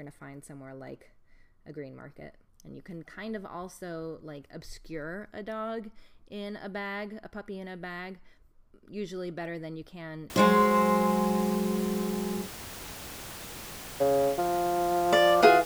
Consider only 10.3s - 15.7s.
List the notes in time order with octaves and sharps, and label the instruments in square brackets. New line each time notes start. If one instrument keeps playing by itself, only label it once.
[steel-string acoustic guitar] F#3 G#3 C5
[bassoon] C#3
F3
[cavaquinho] D5
[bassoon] E3 [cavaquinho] F4 F#4 G#4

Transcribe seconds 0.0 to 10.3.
going to find somewhere like a green market. And you can kind of also like obscure a dog in a bag, a puppy in a bag, usually better than you can